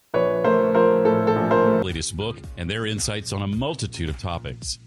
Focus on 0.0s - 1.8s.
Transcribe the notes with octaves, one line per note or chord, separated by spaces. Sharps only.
A#1 B4 C#5
A3 A#4 C5
F3 A#4 C5
A2 A4
A4
A#1
A#4 C5
A3